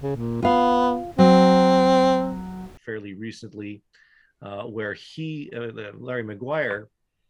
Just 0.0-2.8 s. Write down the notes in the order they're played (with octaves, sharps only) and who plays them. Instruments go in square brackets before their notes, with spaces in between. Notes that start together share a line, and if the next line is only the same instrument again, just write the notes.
[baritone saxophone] C#3
A#2
[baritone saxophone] B3 [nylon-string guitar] F4 F5
[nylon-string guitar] F#3 [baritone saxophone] C4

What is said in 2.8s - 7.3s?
fairly recently, uh, where he, uh, Larry Maguire,